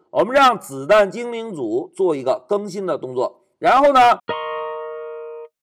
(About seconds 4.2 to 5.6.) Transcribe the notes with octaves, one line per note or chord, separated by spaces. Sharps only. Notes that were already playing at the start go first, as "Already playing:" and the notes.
A#4 D#5 A#5 C6 C#6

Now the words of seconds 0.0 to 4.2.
我们让子弹精灵组做一个更新的动作，然后呢，